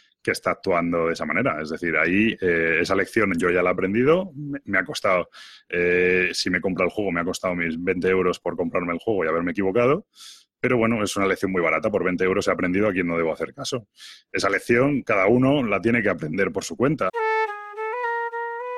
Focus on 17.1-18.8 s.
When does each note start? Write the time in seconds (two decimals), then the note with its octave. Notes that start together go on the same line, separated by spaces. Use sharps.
17.13 A#4
17.18 A4
17.47 G#4
17.75 A4
17.92 B4
18.03 A#4
18.31 A#4
18.59 B4